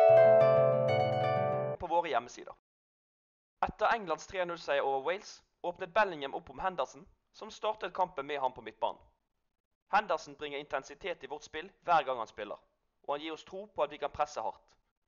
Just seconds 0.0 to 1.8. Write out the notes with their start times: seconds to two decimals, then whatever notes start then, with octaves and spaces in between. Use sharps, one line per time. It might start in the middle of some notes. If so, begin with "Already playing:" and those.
Already playing: A4 D5 E5 F#5
0.08 B2
0.17 C5
0.24 A3
0.40 C3 D5
0.56 C3
0.72 A3
0.88 A2 F#5
0.99 A2 F#5
1.12 F#5
1.20 A3 D5
1.36 G3
1.52 C3